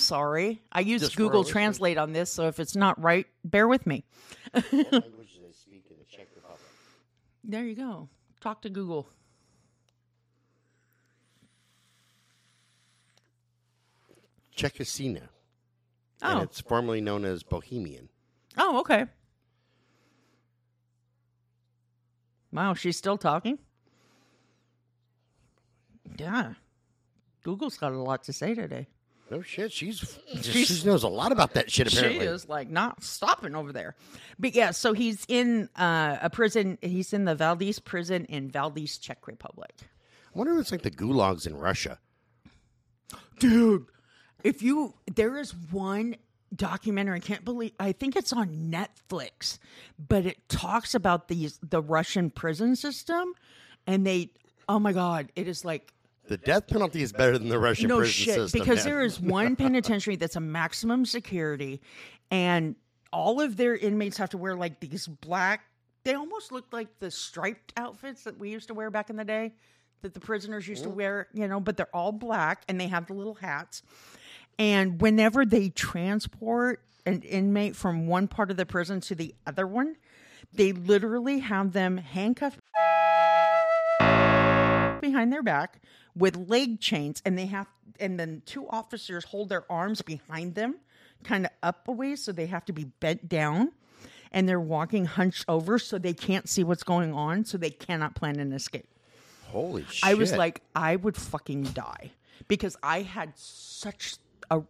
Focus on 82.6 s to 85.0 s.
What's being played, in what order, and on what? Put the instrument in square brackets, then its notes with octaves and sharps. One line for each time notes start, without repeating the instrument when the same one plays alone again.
[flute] E5 [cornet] G#5
[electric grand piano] A1 [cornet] C#5